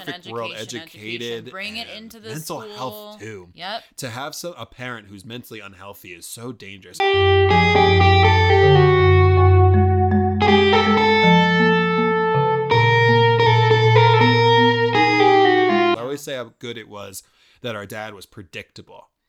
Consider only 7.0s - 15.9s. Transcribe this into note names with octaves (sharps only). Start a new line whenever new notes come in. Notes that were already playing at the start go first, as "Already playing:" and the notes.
Already playing: G4
F#2
F3 G#4
G4
F#2
G4
F#2 A4
G4
D3
F#4
F#2
F#2
G#3
G#3
G#4
G#3 G4
A4
G#3
A4
F3
A#3
A#3
C#3
A#2 A#4
A#3
A#4
A#2 A4
A4
A#2
A#4
A4
B3 A#4
B3
D#4 G#4
G4
D#4
F#4
G#3 F4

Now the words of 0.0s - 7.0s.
perfect world educated education. Bring it into the mental school. health too Yep. to have so, a parent who's mentally unhealthy is so dangerous.